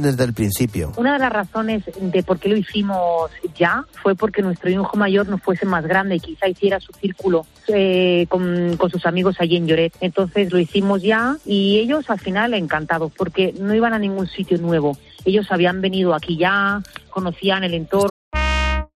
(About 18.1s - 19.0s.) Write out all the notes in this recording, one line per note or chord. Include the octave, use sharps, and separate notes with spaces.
C2 D#4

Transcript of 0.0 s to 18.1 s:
desde el principio. Una de las razones de por qué lo hicimos ya fue porque nuestro hijo mayor no fuese más grande y quizá hiciera su círculo eh, con, con, sus amigos allí en Lloret. Entonces lo hicimos ya y ellos al final encantados porque no iban a ningún sitio nuevo. Ellos habían venido aquí ya, conocían el entorno.